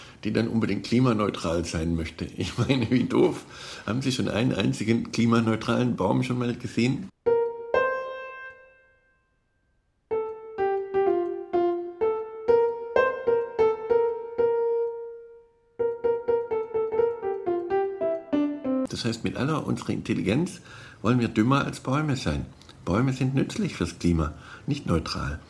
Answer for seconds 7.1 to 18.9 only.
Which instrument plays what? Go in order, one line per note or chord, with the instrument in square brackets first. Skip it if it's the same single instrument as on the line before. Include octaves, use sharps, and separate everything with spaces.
[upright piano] A#4
C5
A4
G4
G4
F4
F4
A4
A#4
C5
A#4
A4
A#4
A#4
A#4
A#4
A#4
A4
A4
A4
A#4
G4
F4
G4
E4
D4
C4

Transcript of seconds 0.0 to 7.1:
die dann unbedingt klimaneutral sein möchte. Ich meine, wie doof. Haben Sie schon einen einzigen klimaneutralen Baum schon mal gesehen?